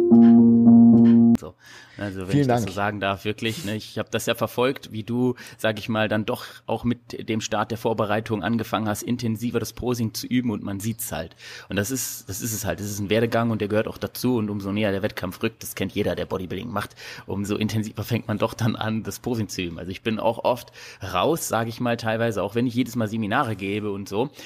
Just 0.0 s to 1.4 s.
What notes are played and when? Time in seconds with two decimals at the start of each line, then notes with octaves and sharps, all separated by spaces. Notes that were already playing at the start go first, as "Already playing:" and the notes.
Already playing: F4
0.11 A#2
0.37 A#3
0.65 A#2
0.93 A#2